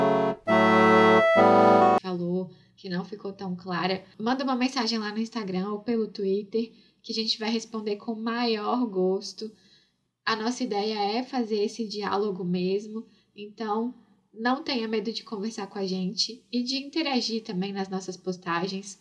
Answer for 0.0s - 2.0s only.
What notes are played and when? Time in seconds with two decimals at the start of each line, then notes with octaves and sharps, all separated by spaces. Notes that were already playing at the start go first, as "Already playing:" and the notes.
Already playing: C#3 F#3 A3
0.48 A2 F#3 A3 E5
1.36 A2 G3 B3
1.80 F#4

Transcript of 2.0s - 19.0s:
falou que não ficou tão clara, manda uma mensagem lá no Instagram ou pelo Twitter, que a gente vai responder com maior gosto. A nossa ideia é fazer esse diálogo mesmo, então não tenha medo de conversar com a gente e de interagir também nas nossas postagens,